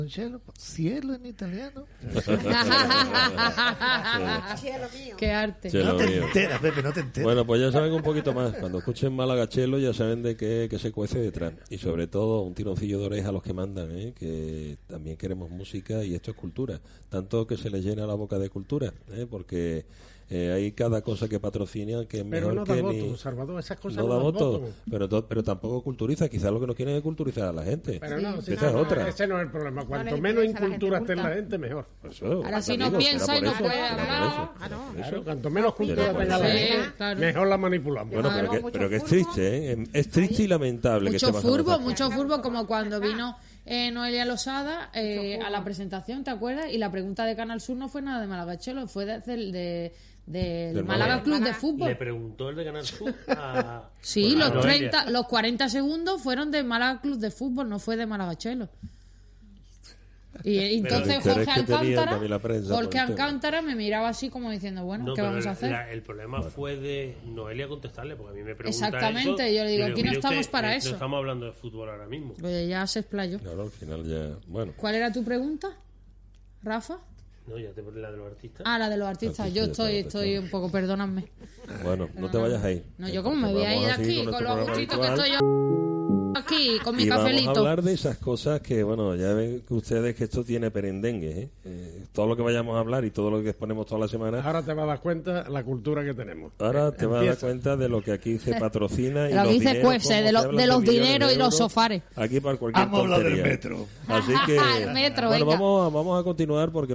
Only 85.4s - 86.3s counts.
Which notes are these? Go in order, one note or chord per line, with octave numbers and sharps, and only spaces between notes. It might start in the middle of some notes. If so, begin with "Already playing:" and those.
Already playing: C#3 G#4
E3
G2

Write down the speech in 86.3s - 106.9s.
aquí, con mi y Vamos a cafelito. hablar de esas cosas que, bueno, ya ven que ustedes que esto tiene perendengue. ¿eh? Eh, todo lo que vayamos a hablar y todo lo que exponemos toda la semana. Ahora te vas a dar cuenta la cultura que tenemos. Ahora te vas a dar cuenta de lo que aquí se patrocina y De lo que los dice dineros, de lo- de los dineros y los sofares. Aquí para cualquier Vamos a hablar del metro. Así que El metro, bueno, venga. vamos a, vamos a continuar porque